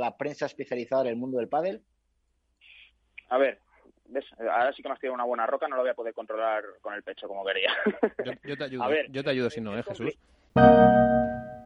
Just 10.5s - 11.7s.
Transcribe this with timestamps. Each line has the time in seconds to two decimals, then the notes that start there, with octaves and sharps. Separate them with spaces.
10.56 C2 A#3 D#5 F#5 G6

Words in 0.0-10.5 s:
la prensa especializada en el mundo del pádel? A ver, Ahora sí que me has tirado una buena roca, no lo voy a poder controlar con el pecho como quería. Yo, te ayudo, yo te ayudo si no, ¿eh, Jesús?